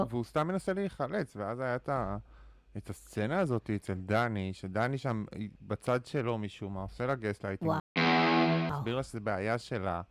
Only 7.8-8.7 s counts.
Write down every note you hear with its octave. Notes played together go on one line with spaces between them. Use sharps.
E2